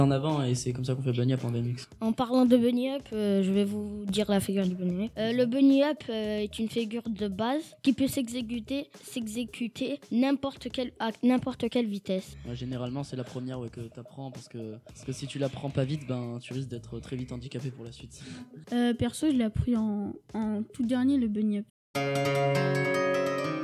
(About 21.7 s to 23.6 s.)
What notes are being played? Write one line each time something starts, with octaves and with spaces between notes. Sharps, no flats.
C#3 F5
F5
C#3
F5
F#3 C5
C#5
C#3
D#5
C4 E5
D#5
D5
D#3